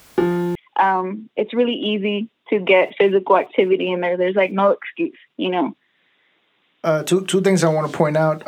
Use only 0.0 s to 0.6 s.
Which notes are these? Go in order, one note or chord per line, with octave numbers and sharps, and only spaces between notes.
F3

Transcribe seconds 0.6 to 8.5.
um, it's really easy to get physical activity in there. There's like no excuse, you know. uh, two two things I want to point out.